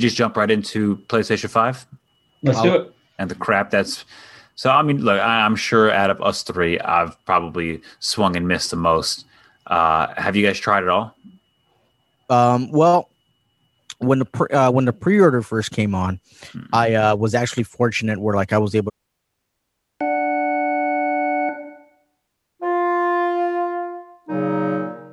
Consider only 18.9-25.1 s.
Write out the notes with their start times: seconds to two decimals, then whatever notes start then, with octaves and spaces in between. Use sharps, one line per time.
20.01 D4 F#5
22.62 F4
24.29 A#2 C#3 F#3 D#4